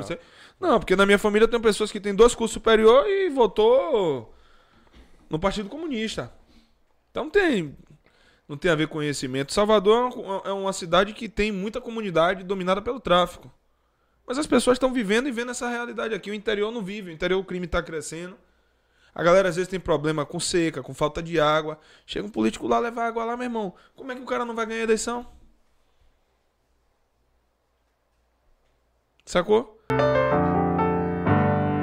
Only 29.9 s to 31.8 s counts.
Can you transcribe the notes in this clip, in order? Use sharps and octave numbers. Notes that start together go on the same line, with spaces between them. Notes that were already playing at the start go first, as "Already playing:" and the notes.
Already playing: C2 C3 A4
D5
C5
F2 D3 F3 A4
G4
A4
G1 G2 D3 A3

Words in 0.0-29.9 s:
sobre você? Não, porque na minha família tem pessoas que têm dois cursos superior e votou no Partido Comunista. Então tem não tem a ver com conhecimento. Salvador é uma- é uma cidade que tem muita comunidade dominada pelo tráfico. Mas as pessoas estão vivendo e vendo essa realidade aqui. O interior não vive. O interior o crime está crescendo. A galera às vezes tem problema com seca, com falta de água. Chega um político lá, leva água lá, meu irmão. Como é que o cara não vai ganhar eleição? Sacou?